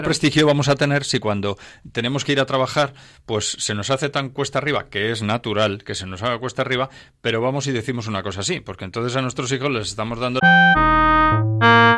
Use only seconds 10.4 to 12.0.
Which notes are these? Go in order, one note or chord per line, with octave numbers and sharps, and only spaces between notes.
F3 G5
E1 D#4
A2
A#3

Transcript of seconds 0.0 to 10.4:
prestigio vamos a tener si cuando tenemos que ir a trabajar, pues se nos hace tan cuesta arriba, que es natural que se nos haga cuesta arriba, pero vamos y decimos una cosa así, porque entonces a nuestros hijos les estamos dando